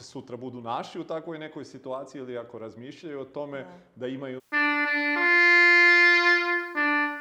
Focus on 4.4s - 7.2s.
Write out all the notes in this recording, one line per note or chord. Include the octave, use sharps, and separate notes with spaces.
D4
D4
F4
D4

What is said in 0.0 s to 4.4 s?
sutra budu naši u takvoj nekoj situaciji ili ako razmišljaju o tome, da imaju